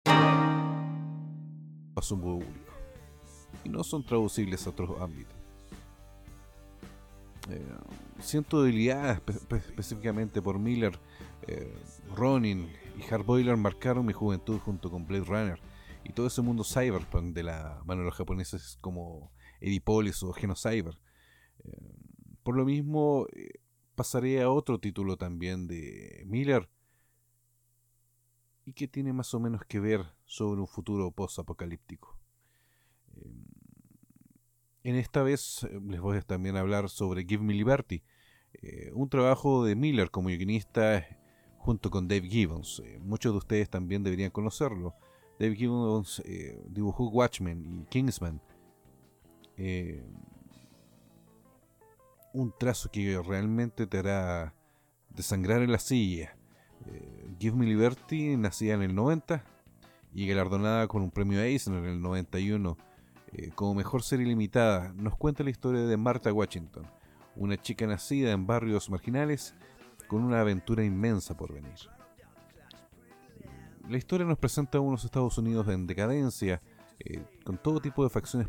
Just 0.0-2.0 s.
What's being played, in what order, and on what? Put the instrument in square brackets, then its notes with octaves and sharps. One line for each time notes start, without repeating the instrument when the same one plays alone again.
[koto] D#3 A#3 C#4 C5 D5 D#5